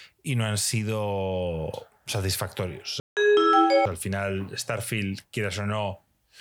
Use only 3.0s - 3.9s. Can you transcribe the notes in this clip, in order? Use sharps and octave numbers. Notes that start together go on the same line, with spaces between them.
G#4
E4
G5
C#5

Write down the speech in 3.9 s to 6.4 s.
al final, Starfield, quieras o no,